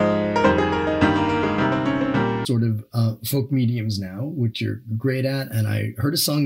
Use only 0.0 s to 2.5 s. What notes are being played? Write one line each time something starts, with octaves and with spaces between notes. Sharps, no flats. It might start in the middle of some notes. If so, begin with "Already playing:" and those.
Already playing: G#2 F3 G#3 D#5
A#4
F2 D#3 G3 C5
G#4
A#4
D#4
G2 D#3 G3 A#3
A#3
A#3
G#3
C3 D#3 G3 A#3
C4
C#4
C4
A#2 G3 A#3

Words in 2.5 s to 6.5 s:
sort of uh, folk mediums now, which you're great at. And I heard a song